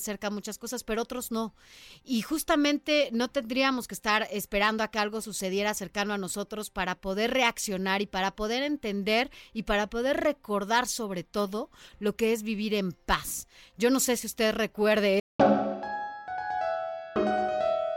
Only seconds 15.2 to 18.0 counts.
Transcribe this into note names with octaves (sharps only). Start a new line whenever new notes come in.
G#3 C#4 F#4 E5
G#5
F#5
G#5
F#5
E5
G#3 D#4 F#4 D#5
F#5
F#5
D#5
E5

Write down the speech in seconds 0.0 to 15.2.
cerca muchas cosas, pero otros no. Y justamente no tendríamos que estar esperando a que algo sucediera cercano a nosotros para poder reaccionar y para poder entender y para poder recordar sobre todo lo que es vivir en paz. Yo no sé si usted recuerde